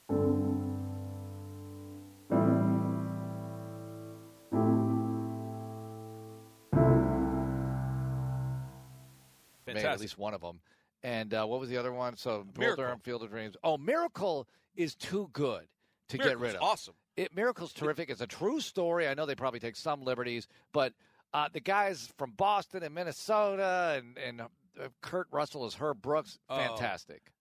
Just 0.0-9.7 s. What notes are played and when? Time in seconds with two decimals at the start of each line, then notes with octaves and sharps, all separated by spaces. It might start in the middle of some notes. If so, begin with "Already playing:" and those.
0.09 G2 D3 C4 A4
2.30 A2 E3 G3 C4 E4
4.51 A2 A3 C4 E4 G4
6.73 C2 C3 A3 C4 E4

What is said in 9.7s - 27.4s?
made, at least one of them. And uh, what was the other one? So Bull Durham, Field of Dreams. Oh, Miracle is too good to get rid of. awesome. It, Miracle's terrific. It's a true story. I know they probably take some liberties, but uh, the guys from Boston and Minnesota and, and uh, Kurt Russell as Herb Brooks, Oh. fantastic.